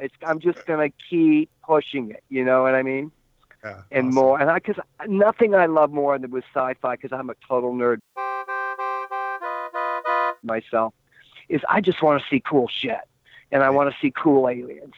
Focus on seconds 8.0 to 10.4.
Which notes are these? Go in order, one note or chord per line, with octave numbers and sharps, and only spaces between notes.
G4 C5 G5
G4 C5 G5
G4 C5 G5
G4 C5 G5
F4 B4 D#5
F4 B4 D#5
F4 B4 D#5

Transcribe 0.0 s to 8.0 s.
It's I'm just going to keep pushing it. You know what I mean? Yeah, And awesome. more. And I because nothing I love more than with sci-fi because I'm a total nerd